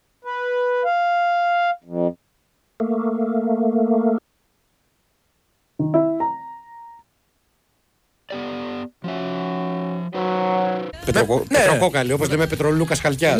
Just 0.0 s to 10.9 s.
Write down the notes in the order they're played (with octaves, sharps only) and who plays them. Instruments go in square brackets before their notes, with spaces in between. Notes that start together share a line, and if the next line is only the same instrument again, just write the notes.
[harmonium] B4
F5
F2
[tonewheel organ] A3 A#3
[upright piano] D#3
E4
A#5
[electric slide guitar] B3 G4 D5
[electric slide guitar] F3 E5 [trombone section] C#4 F#4
[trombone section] F#3 [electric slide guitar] D#4 B4 C5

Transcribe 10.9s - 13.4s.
Πετροκο... Ναι. Πετροκόκαλη, όπως λέμε Πετρολούκας Χαλκιάς.